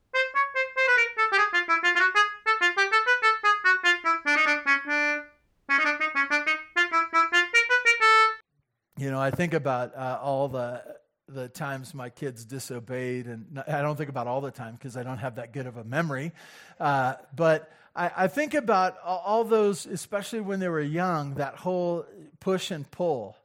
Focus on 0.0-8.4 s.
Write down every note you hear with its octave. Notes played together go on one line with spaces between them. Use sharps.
C5
C#5
C5
C5
B4
A#4
A4
G4
G#4
F4
E4
F4
F4
F#4
G#4
A4
F4
G4
A4
B4
A4
G#4
F#4
F4
E4
D4
D#4
D4
C#4
D4
C#4
D#4
D4
D#4
C#4
D4
D#4
F4
E4
E4
F4
A#4
B4
A#4
A4